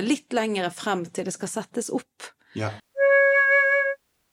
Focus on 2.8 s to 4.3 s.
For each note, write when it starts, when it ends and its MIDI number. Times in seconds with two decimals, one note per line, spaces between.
2.96 3.90 73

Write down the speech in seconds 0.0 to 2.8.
litt lengre frem til det skal settes opp. Ja.